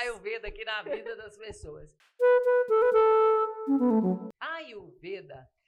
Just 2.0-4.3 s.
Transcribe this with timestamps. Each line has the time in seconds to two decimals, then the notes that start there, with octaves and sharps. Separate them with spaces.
2.21 B4
2.45 B4
2.69 A4
2.82 B4
2.93 A4
3.67 C#4
3.79 B3
3.90 A3
4.03 F#3